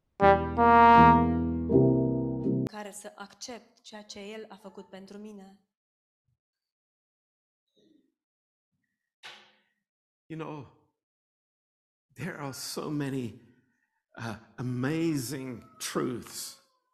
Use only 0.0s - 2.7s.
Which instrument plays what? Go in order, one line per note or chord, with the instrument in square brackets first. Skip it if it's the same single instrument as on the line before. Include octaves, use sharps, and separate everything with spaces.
[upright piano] E1 E2 E3 [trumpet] G3
[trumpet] A#3
[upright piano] E1 E2 E3
C2 C3 E3 G3 A#3
C3 E3 G3 A#3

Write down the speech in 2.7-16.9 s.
care să accept ceea ce El a făcut pentru mine. You know, there are so many uh, amazing truths